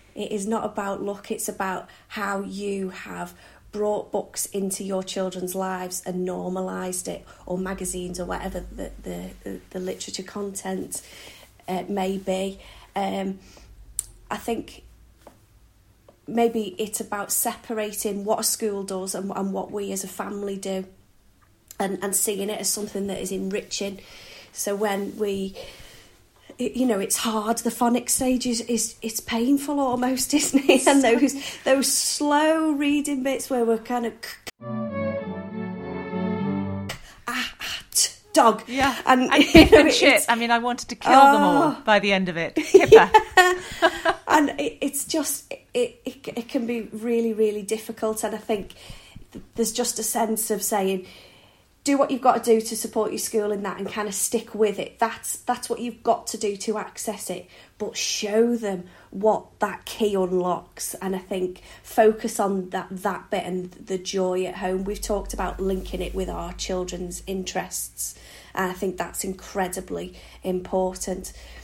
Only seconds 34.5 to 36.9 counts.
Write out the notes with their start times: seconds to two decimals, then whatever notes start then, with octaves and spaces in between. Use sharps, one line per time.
34.61 B2 A3 D5
34.91 G2 E3 A3 C#5
35.21 F#2 E3 G3 A4
35.50 A2 F#3 A3 A4
35.79 E2 C#3 F#3 A4
36.09 G2 F#3 A3
36.39 G2 D3 G3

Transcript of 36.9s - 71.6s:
ah, ah, dog yeah and, and know, shit i mean i wanted to kill them all oh. by the end of it yeah. and it, it's just it, it it can be really really difficult and i think there's just a sense of saying do what you've got to do to support your school in that and kind of stick with it. That's that's what you've got to do to access it. But show them what that key unlocks and I think focus on that that bit and the joy at home. We've talked about linking it with our children's interests and I think that's incredibly important.